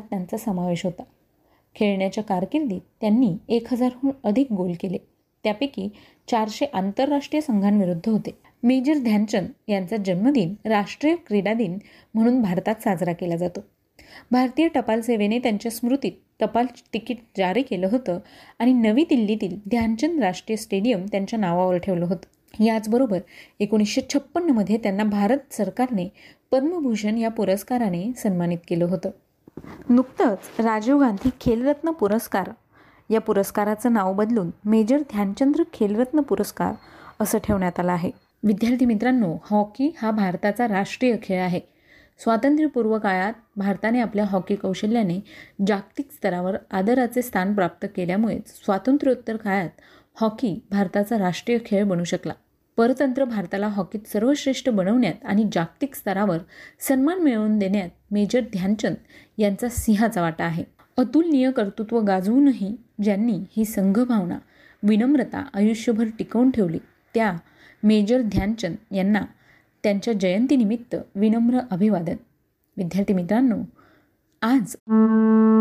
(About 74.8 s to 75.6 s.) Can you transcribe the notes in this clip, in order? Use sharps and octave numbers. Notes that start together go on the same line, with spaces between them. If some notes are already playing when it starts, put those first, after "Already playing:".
A3
A3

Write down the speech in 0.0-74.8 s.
त्यांचा समावेश होता. खेळण्याच्या कारकिर्दीत त्यांनी एक हजारहून अधिक गोल केले. त्यापैकी चारशे आंतरराष्ट्रीय संघांविरुद्ध होते. मेजर ध्यानचंद यांचा जन्मदिन राष्ट्रीय क्रीडा दिन म्हणून भारतात साजरा केला जातो. भारतीय टपाल सेवेने त्यांच्या स्मृतीत टपाल तिकीट जारी केलं होतं आणि नवी दिल्लीतील ध्यानचंद राष्ट्रीय स्टेडियम त्यांच्या नावावर ठेवलं होतं. याचबरोबर एकोणीसशे छप्पन्नमध्ये त्यांना भारत सरकारने पद्मभूषण या पुरस्काराने सन्मानित केलं होतं. नुकतंच राजीव गांधी खेलरत्न पुरस्कार या पुरस्काराचं नाव बदलून मेजर ध्यानचंद्र खेलरत्न पुरस्कार असं ठेवण्यात आलं आहे. विद्यार्थी मित्रांनो हॉकी हा भारताचा राष्ट्रीय खेळ आहे. स्वातंत्र्यपूर्व काळात भारताने आपल्या हॉकी कौशल्याने जागतिक स्तरावर आदराचे स्थान प्राप्त केल्यामुळेच स्वातंत्र्योत्तर काळात हॉकी भारताचा राष्ट्रीय खेळ बनू शकला. परतंत्र भारताला हॉकीत सर्वश्रेष्ठ बनवण्यात आणि जागतिक स्तरावर सन्मान मिळवून देण्यात मेजर ध्यानचंद यांचा सिंहाचा वाटा आहे. अतुलनीय कर्तृत्व गाजवूनही ज्यांनी ही संघभावना विनम्रता आयुष्यभर टिकवून ठेवली त्या मेजर ध्यानचंद यांना त्यांच्या जयंतीनिमित्त विनम्र अभिवादन. विद्यार्थी मित्रांनो आज